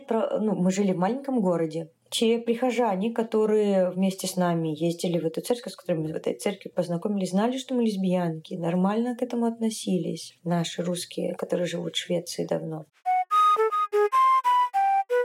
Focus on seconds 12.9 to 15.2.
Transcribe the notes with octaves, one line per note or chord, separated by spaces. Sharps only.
F#5
D#6
A4
D#6
G#4
C6
B5
G5
B4